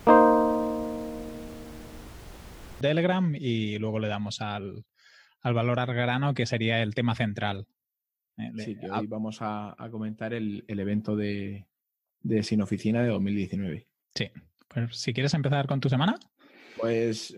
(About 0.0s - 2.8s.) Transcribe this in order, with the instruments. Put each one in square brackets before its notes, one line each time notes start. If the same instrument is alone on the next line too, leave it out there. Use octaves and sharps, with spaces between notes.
[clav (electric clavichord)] A#3 D#4 C5